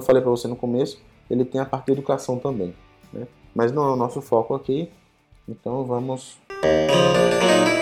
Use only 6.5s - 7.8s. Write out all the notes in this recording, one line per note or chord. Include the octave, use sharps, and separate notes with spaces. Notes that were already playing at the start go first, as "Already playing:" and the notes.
Already playing: G4
D#2
C#3 F3
A#1 D4
D4
A#2 F#3
D#4
E4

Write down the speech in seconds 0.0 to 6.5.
falei para você no começo, ele tem a parte de educação também, né? Mas não é o nosso foco aqui, então vamos